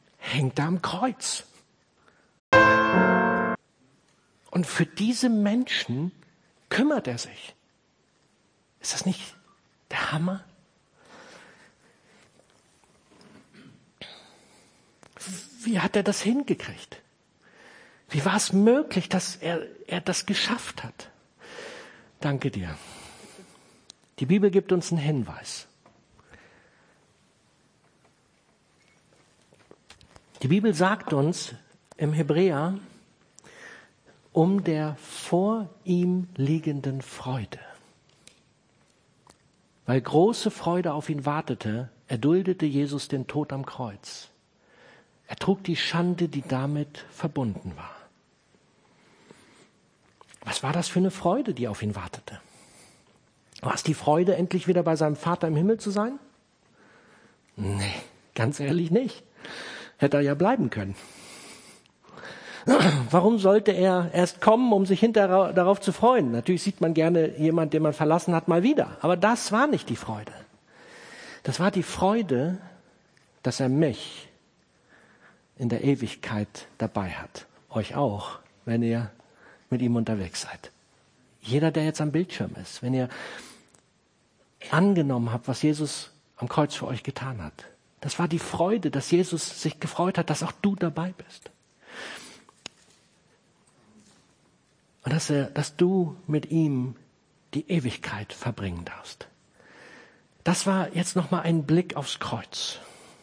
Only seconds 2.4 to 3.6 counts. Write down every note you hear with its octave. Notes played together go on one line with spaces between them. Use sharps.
A2 C5
F#3 A#3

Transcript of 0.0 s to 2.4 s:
hängt er am Kreuz.